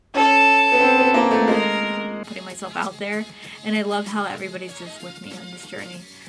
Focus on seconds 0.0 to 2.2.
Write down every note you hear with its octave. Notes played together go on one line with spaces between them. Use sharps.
C#4 A4
B3
C4
B3
A#3
A3
G#3 A#4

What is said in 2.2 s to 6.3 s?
putting myself out there and i love how everybody's just with me on this journey.